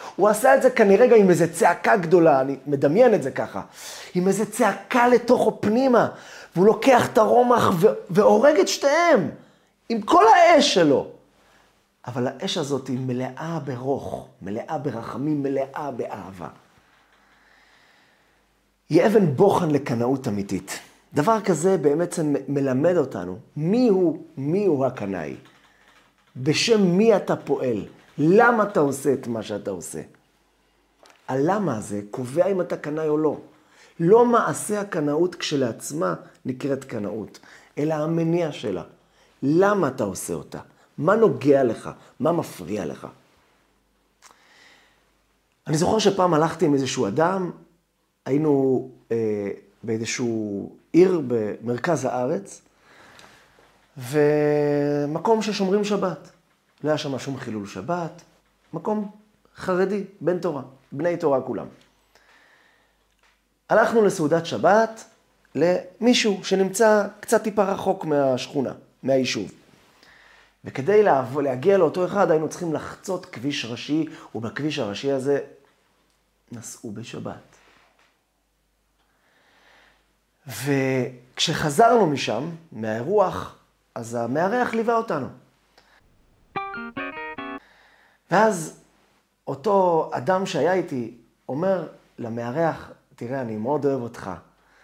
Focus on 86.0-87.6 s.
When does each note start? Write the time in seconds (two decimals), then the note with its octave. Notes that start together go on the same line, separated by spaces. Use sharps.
86.56 G4 G5 D6
86.74 A#3 G4 F6
86.97 C#4 F#4 C5 D5 D#5
87.12 D#4 A#4
87.38 B3 C#4 G4 E5 C#6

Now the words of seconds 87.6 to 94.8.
ואז אותו אדם שהיה איתי אומר למארח, תראה, אני מאוד אוהב אותך,